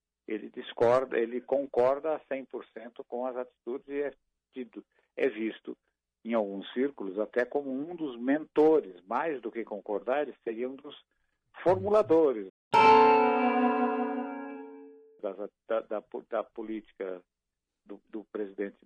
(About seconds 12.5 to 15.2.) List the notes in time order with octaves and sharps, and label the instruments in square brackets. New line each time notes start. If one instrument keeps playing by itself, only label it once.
[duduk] B3 [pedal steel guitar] C#4 A#4 C5 [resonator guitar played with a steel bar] A4 [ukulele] A#5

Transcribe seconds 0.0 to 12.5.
ele discorda, ele concorda a 100% com as atitudes e é, tido, é visto em alguns círculos, até como um dos mentores, mais do que concordar, ele seria um dos formuladores